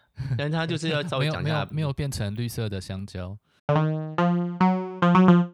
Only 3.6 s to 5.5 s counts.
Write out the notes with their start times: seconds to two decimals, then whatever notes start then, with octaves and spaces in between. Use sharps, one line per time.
3.69 D3
3.76 D#3
4.18 F3
4.60 F#3
5.02 F3
5.15 F#3
5.28 F3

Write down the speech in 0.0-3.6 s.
但他就是要稍微讲一下，没有，没有变成绿色的香蕉。